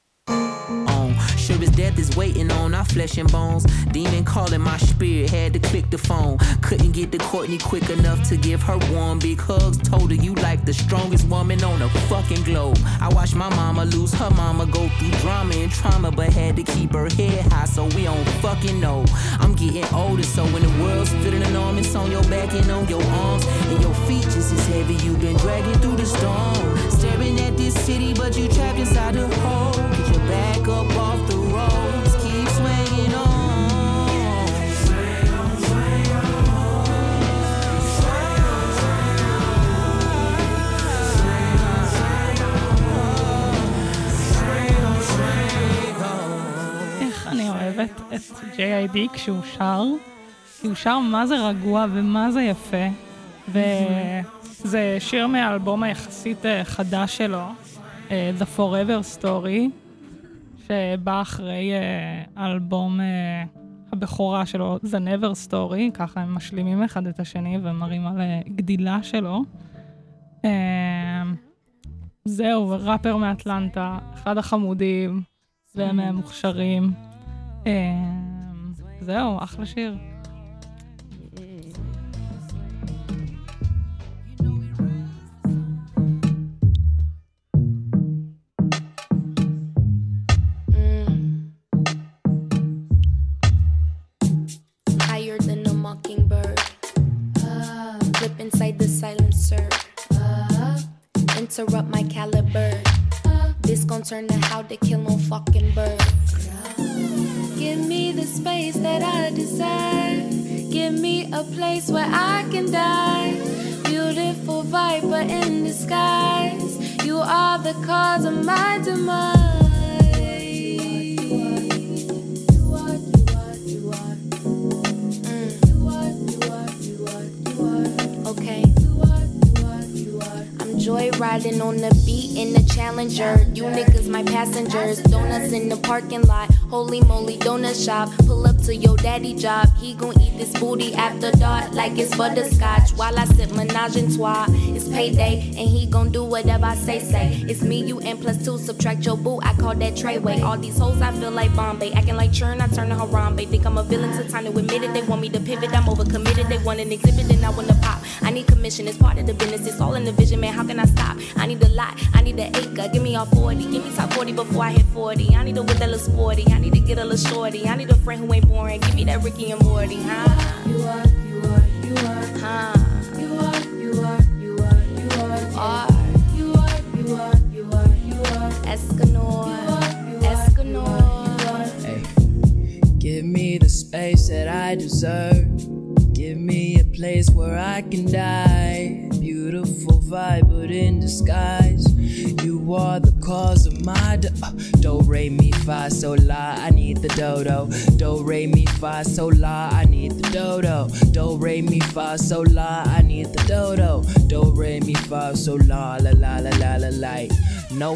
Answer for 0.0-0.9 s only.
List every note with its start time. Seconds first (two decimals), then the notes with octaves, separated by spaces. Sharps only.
0.28 D3 F3 G#3 A#3 D4
0.69 A#3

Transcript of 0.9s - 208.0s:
own. Sure as death is waiting on our flesh and bones. Demon calling my spirit, had to click the phone. Couldn't get to Courtney quick enough to give her warm big hugs. Told her you like the strongest woman on the fucking globe. I watched my mama lose her mama, go through drama and trauma, but had to keep her head high so we don't fucking know. I'm getting older, so when the world's feeling enormous on your back and on your arms, and your just as heavy, you've been dragging through the storm. Staring at this city, but you trapped inside the hole. Get your back up off the roads, keep swinging on. אני אוהבת את J.I.D כשהוא שר, כי הוא שר מה זה רגוע ומה זה יפה, וזה שיר מהאלבום היחסית אה, חדש שלו, אה, The Forever Story, שבא אחרי אה, האלבום אה, הבכורה שלו, The Never Story, ככה הם משלימים אחד את השני ומראים על גדילה שלו. זהו, ראפר מאטלנטה, אחד החמודים ומהמוכשרים. אה, זהו, אחלה שיר. To how to kill no fucking bird. Give me the space that I desire. Give me a place where I can die. Beautiful viper in disguise. You are the cause of my demise. I'm on the beat in the Challenger. You niggas my passengers. Donuts in the parking lot. Holy moly, donut shop. Pull up to your daddy job. He gon' eat this booty after dark like it's butterscotch. While I sip menage a trois. It's payday and he gon' do whatever I say. Say it's me, you, and plus two. Subtract your boo. I call that treyway. All these hoes I feel like Bombay. Acting like churn, I turn to Harambe. Think I'm a villain to time to admit it. They want me to pivot. I'm overcommitted. They want an exhibit and I wanna pop. I need commission. It's part of the business. It's all in the vision, man. How can I stop? I need a lot. I need an acre. Give me all 40. Give me top 40 before I hit 40. I need a whip that looks sporty. I need to get a little shorty. I need a friend who ain't boring. Give me that Ricky and Morty, huh? You are, you are, you are, huh? You are, you are, you are, you are, are. You are, you are, you are, you are. Escanor, Escanor. Hey, give me the space that I deserve. Give me a place where I can die. Beautiful vibe, but in disguise. You are the cause of my do. Do re mi fa so la. I need the dodo. Do re mi fa so la. I need the dodo. Do re mi fa so la. I need the dodo. Do re mi fa so la la la la la la like. No